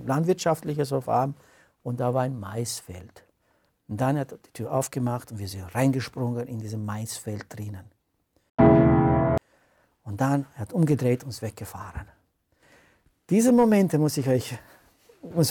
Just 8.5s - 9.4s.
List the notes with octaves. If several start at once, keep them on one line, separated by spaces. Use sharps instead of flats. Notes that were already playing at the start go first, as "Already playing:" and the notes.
E1 D#2 C#3 E3 E4